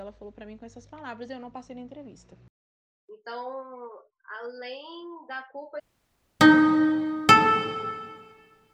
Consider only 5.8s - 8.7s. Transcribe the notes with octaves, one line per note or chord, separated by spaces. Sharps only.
D#4
A4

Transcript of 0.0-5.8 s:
ela falou para mim com essas palavras e eu não passei na entrevista. Então, além da culpa